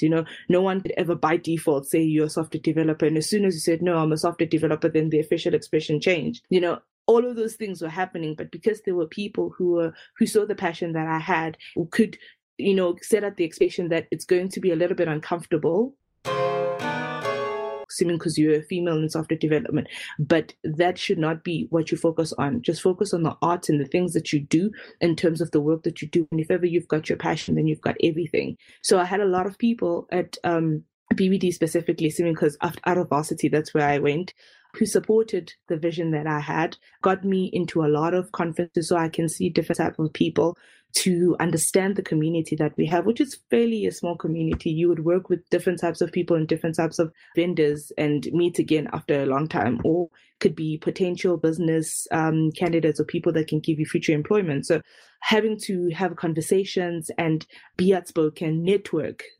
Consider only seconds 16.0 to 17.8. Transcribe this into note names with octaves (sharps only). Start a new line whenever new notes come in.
C#3 F3 C5
D#3 B3 D4
A3 G#4 C#5